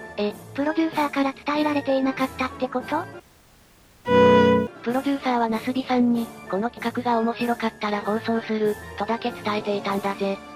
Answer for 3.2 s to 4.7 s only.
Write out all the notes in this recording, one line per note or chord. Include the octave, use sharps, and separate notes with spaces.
F#2 B2 A3 B4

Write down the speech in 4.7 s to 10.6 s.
プロデューサーはナスビさんに、この企画が面白かったら放送する、とだけ伝えていたんだぜ。